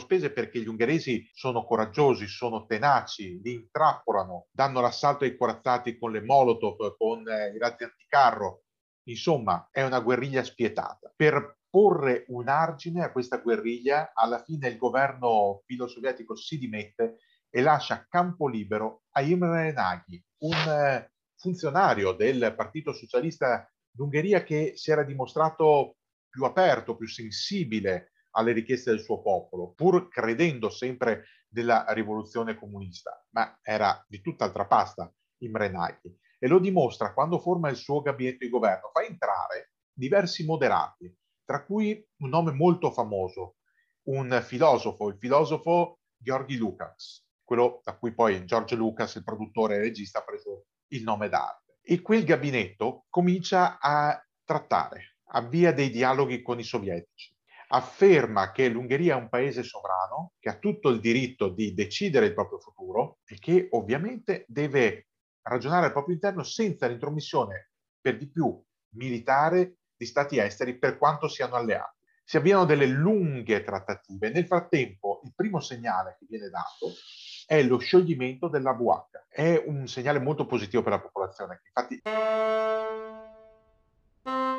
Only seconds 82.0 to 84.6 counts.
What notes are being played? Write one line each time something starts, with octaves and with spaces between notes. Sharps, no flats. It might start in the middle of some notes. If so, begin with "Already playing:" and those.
A3
C4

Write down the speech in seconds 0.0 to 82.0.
spese perché gli ungheresi sono coraggiosi, sono tenaci, li intrappolano, danno l'assalto ai corazzati con le molotov, con eh, i razzi anticarro. Insomma, è una guerriglia spietata. Per porre un argine a questa guerriglia, alla fine il governo filo-sovietico si dimette e lascia campo libero a Imre Nagy, un eh, funzionario del Partito Socialista d'Ungheria che si era dimostrato più aperto, più sensibile alle richieste del suo popolo, pur credendo sempre nella rivoluzione comunista, ma era di tutt'altra pasta Imre Nagy. E lo dimostra quando forma il suo gabinetto di governo, fa entrare diversi moderati, tra cui un nome molto famoso, un filosofo, il filosofo Georgi Lukács, quello da cui poi George Lucas, il produttore e regista, ha preso il nome d'arte. E quel gabinetto comincia a trattare, avvia dei dialoghi con i sovietici, afferma che l'Ungheria è un paese sovrano, che ha tutto il diritto di decidere il proprio futuro e che ovviamente deve ragionare al proprio interno senza l'intromissione per di più militare di stati esteri per quanto siano alleati. Si avviano delle lunghe trattative. Nel frattempo, il primo segnale che viene dato è lo scioglimento della VH. È un segnale molto positivo per la popolazione, che infatti